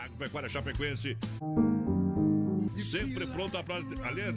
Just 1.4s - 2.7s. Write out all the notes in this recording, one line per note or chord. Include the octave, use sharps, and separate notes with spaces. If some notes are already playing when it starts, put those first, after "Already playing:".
Already playing: D#3
G#2 A#3
F#2 G3
G#2 D#3
F#3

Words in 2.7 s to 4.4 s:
Sempre pronta ali,